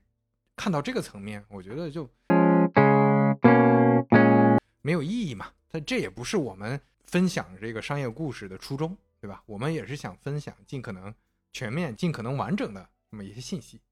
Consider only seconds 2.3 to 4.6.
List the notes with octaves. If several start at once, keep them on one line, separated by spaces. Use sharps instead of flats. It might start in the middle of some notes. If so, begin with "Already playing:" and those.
Already playing: F3 G#3 C#4
C#3 G#3 C#4
B2 A#3 C#4
A#2 G#3 C#4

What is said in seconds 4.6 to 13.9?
没有意义嘛。但这也不是我们分享这个商业故事的初衷，对吧？我们也是想分享尽可能全面、尽可能完整的这么一些信息。